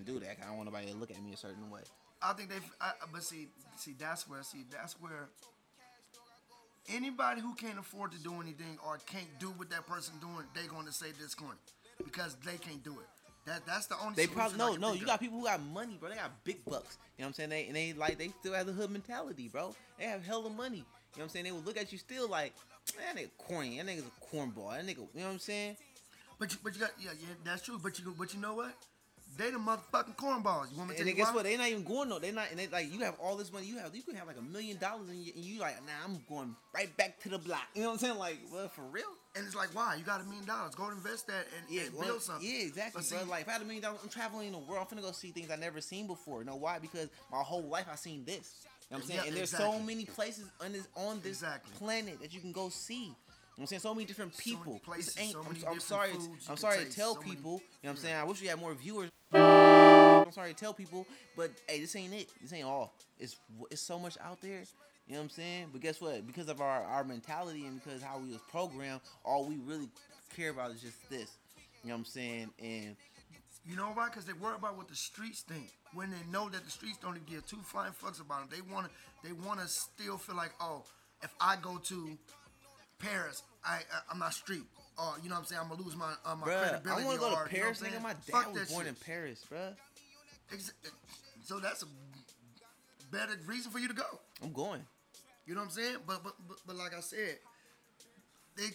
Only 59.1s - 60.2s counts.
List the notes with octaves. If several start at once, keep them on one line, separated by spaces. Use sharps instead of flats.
E3 D#4 E4 G4 D5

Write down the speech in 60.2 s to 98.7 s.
I'm sorry to tell people, but hey, this ain't it. This ain't all. It's it's so much out there. You know what I'm saying? But guess what? Because of our, our mentality and because how we was programmed, all we really care about is just this. You know what I'm saying? And You know why? Because they worry about what the streets think. When they know that the streets don't even give two flying fucks about them, they want to. They want to still feel like, oh, if I go to Paris, I, I I'm not street. Or you know what I'm saying? I'm gonna lose my uh, my Bruh, credibility. I want to go to you know Paris, I'm nigga. My dad Fuck was born shit. in Paris, bruh. Ex- So that's a better reason for you to go. I'm going. You know what I'm saying? But but but, but like I said, they